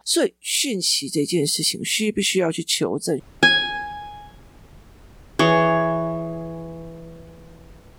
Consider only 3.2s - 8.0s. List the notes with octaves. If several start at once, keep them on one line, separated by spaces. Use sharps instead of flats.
G#5
E3 G#4 C#5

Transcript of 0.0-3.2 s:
所以讯息这件事情，需不需要去求证？